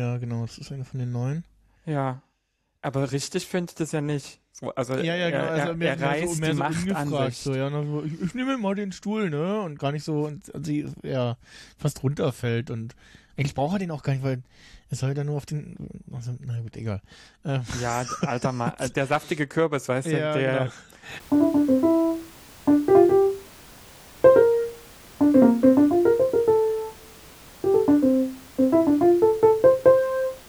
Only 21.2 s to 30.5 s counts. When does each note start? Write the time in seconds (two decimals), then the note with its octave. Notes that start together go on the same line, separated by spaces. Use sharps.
21.32 D4
21.40 E4
21.54 D4
21.68 C4
21.83 E4
22.67 D4
22.88 G4
22.95 F4
23.09 G4
24.24 C5
24.36 A#4
25.21 D4
25.34 C4
25.42 A#3
25.63 C4
25.77 D4
25.91 F4
26.05 A#4
26.19 C5
26.33 A#4
26.48 A4
27.64 G4
27.74 A4
27.88 D4
28.02 C4
28.58 C4
28.72 E4
28.87 D4
29.01 F4
29.22 A4
29.43 A4
29.64 C5
29.86 C5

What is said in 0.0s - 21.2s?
Ja, genau, das ist eine von den neuen. Ja. Aber richtig finde ich das ja nicht. So, also Ja, ja, genau. er, Also er, mehr, er reißt so, mehr die so ungefragt. So, ja, so, ich, ich nehme mal den Stuhl, ne? Und gar nicht so, und sie, ja, fast runterfällt. Und eigentlich braucht er den auch gar nicht, weil er soll da nur auf den, also, na gut, egal. Ähm, Ja, alter Mann, äh, der saftige Kürbis, weißt du, Ja, der, genau.